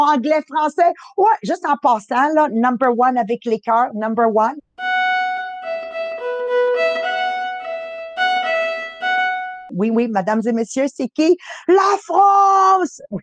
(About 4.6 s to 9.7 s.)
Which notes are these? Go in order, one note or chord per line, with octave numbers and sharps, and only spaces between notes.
F#5
E5
E5
B4
B4
E5
F#5
E5
F#5
E5
F#5